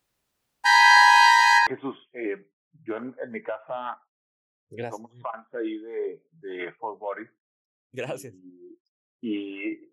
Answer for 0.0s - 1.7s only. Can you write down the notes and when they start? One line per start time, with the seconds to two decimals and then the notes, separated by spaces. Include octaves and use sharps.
0.65 G#5 A#5 B5 G6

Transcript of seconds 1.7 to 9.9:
Jesús, eh, yo en, mi casa somos fans ahí de, de Fort Body. Gracias. Y,